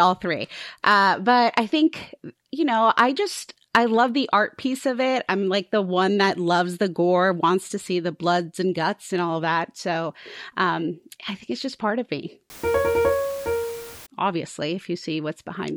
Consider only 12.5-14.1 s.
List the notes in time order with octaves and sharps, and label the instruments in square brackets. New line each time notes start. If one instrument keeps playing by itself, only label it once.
[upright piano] A#4
C#5
A#4
A#4
C#5
A#4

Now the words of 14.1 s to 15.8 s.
Obviously, if you see what's behind